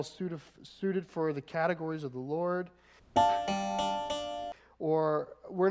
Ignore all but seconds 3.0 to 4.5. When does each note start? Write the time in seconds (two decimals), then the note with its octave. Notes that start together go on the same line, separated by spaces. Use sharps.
3.16 D4 F5 A5
3.48 G3
3.79 D4
4.10 D4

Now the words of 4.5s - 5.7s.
Or we're